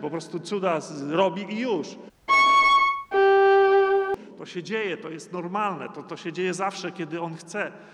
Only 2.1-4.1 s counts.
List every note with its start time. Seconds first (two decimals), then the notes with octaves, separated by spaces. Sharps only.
2.29 C#6
3.13 G4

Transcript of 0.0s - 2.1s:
po prostu cuda robi i już.